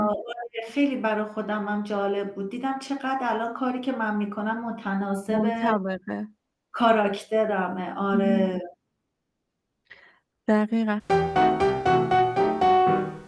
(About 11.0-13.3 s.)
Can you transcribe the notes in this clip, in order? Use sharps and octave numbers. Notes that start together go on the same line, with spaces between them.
E2 G4 G5
D#3 A3 C4 D#4 F#4 F#5
C2 G4 G5
C3 E3 A3 F#4 F#5
B2 F#4 F#5
F#3 A3 D#4 G4 G5
G2 F#4 F#5
D#3 G3 B3